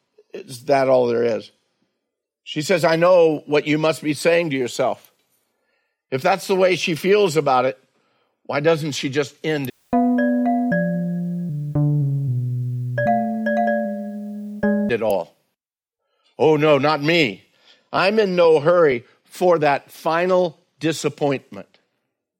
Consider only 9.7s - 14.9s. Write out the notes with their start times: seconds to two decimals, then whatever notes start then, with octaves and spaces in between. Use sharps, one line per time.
9.93 B3 F5
10.18 D5
10.46 F5
10.71 F3 D5
11.49 D3
11.75 D3
12.01 C#3
12.28 B2
12.98 D5
13.06 A3 F5
13.46 D5
13.57 F5
13.67 D5
13.85 G#3
14.63 G#3 D5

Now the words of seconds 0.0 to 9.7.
Is that all there is? She says, I know what you must be saying to yourself. If that's the way she feels about it, why doesn't she just end